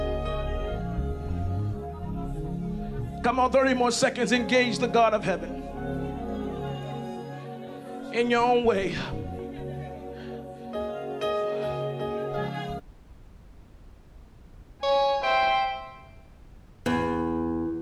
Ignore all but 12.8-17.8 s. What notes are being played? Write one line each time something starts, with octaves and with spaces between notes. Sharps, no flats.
C#5 G#5
C5 E5 G5
E2